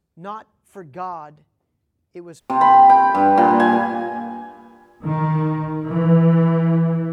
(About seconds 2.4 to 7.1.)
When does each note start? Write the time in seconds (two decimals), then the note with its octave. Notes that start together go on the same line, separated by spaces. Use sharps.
2.50 C3
2.61 B5
2.89 G5
3.15 G2
3.38 A#2
3.60 G#5
5.05 D#3
5.89 E3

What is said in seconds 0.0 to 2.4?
not for God, it was